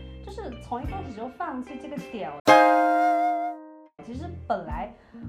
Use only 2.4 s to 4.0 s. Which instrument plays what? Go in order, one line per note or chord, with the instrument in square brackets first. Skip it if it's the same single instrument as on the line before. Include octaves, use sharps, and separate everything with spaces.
[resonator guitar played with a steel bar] D#4 C5 G#5 [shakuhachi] F5